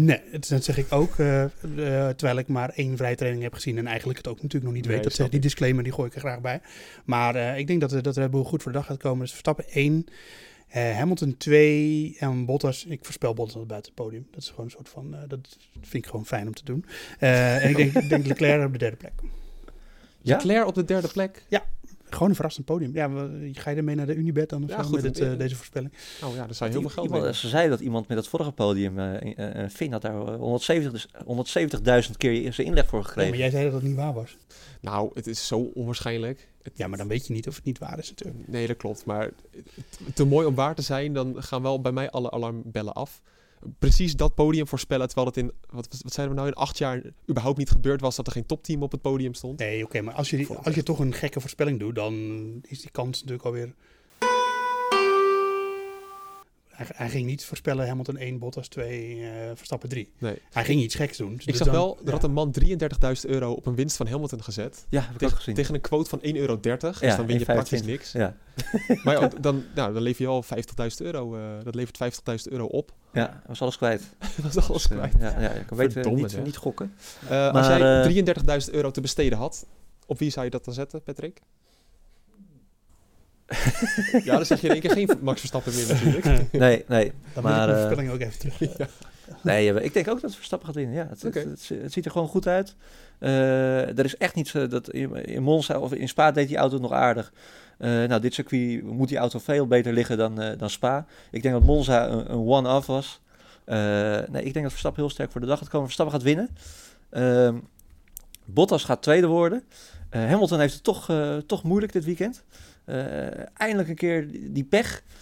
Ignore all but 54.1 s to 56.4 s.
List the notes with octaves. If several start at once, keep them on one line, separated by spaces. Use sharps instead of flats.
B4
G4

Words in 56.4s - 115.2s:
Hij, hij ging niet voorspellen Hamilton 1, Bottas 2, eh, Verstappen 3. Nee. Hij ging iets geks doen. Ik Dus zag dan- wel, er ja. had een man 33.000 euro op een winst van Hamilton gezet. Ja, heb ik ook Tegen, gezien. tegen een quote van 1,30 euro. Dus Ja, dan win je praktisch 1,25. niks. Ja, Maar ja, dan, nou, dan lever je al 50.000 euro. eh, dat levert 50.000 euro op. ja, was alles kwijt. dat is alles Dus, eh, kwijt. ja, ja, ik weet Verdomme, niet, niet gokken. Eh, als jij eh, 33.000 euro te besteden had, op wie zou je dat dan zetten, Patrick? Ja, dan zeg je in één keer geen Max Verstappen meer natuurlijk. Nee, nee. Dan moet ik maar eh, voorspelling ook even terug. nee, ik denk ook dat Verstappen gaat winnen. Ja, het, het, het, het ziet er gewoon goed uit. Eh, er is echt niet zo dat in, in Monza of in Spa deed die auto nog aardig. Eh, nou, dit circuit moet die auto veel beter liggen dan, eh, dan Spa. Ik denk dat Monza een, een one-off was. Eh, nee, ik denk dat Verstappen heel sterk voor de dag gaat komen. Verstappen gaat winnen. Ehm, Bottas gaat tweede worden. Eh, Hamilton heeft het toch, toch moeilijk dit weekend. Eh, eindelijk een keer die, pech.